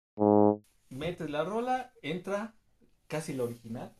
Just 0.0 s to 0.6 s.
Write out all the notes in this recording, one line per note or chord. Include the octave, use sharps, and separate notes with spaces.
G#2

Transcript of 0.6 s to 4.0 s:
metes la rola, entra casi la original.